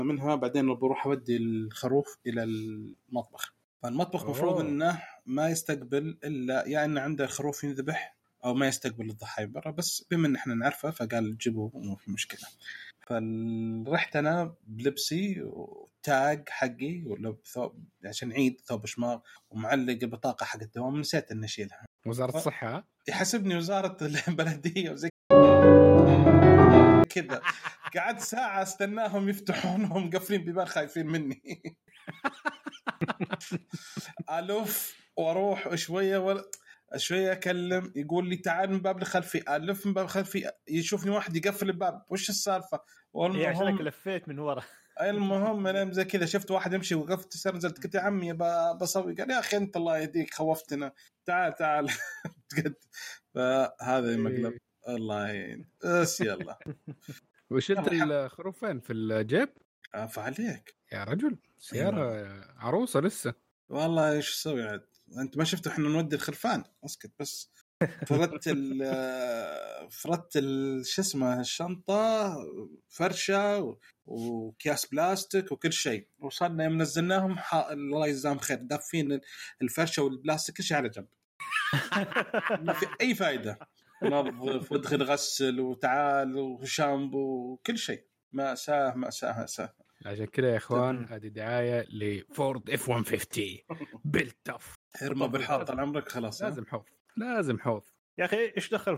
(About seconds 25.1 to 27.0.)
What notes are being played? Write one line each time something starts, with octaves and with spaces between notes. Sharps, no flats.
G1 F#2 D3 G3 C#5
G1 F#2 D3 G3 B4
G1 F#2 C#3 E3
G1 F#2 C#3 E3 E4
F#4
B1 B2 F#3 G4
E4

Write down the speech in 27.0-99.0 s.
كذا. قعدت ساعة استناهم يفتحون وهم مقفلين بيبان خايفين مني. ألف وأروح شوية ولا شوية اكلم يقول لي تعال من باب الخلفي ألف من باب الخلفي يشوفني واحد يقفل الباب وش السالفة؟ هي عشانك والمهم لفيت من ورا. المهم أنا زي كذا شفت واحد يمشي وقفت سر نزلت قلت يا عمي ب- بسوي قال يا أخي أنت الله يهديك خوفتنا. تعال تعال. فهذا المقلب. الله يعين. بس يلا. وشلت الخروف فين؟ في الجيب؟ عفا عليك يا رجل سيارة عروسة لسه. والله إيش أسوي عاد؟ انت ما شفت إحنا نودي الخرفان. اسكت بس. فردت ال فردت شو اسمه الشنطة فرشة و- وكياس بلاستيك وكل شيء. وصلنا يوم نزلناهم. الله يجزاهم خير دافين الفرشة والبلاستيك كل شيء على جنب. ما في أي فائده نظف وادخل غسل وتعال وشامبو وكل شيء. مأساة مأساة مأساة. عشان كذا يا إخوان هذه دعاية لفورد F 150 Built Tough ارمى بالحار طال عمرك خلاص؟ لازم حوض. لازم حوض. يا أخي إيش دخل